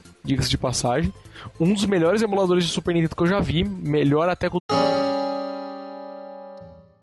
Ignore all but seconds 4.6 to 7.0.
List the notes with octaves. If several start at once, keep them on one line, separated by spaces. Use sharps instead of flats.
G3 C#4 G#4